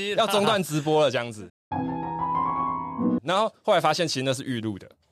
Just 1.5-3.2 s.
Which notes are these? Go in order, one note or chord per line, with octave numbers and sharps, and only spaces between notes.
C2 C3 E3 G#5
A5
A#5
B5
C6
C#6
C#6
C6
A#2 F#3 B3 D#4